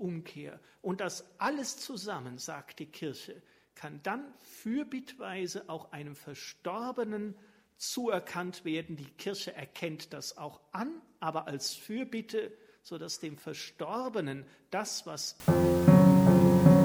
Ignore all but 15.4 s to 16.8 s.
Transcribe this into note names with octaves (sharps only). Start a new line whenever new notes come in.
F2
C#3 F#3
F2
C#3 F#3